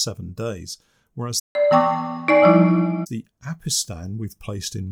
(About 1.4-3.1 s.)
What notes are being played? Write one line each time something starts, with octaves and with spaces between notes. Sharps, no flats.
D5
E3 B3 G5 C#6 D6
D#4 D5 G#5
E3 F3 G3 D#4 E4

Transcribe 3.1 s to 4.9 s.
the Apistan we've placed in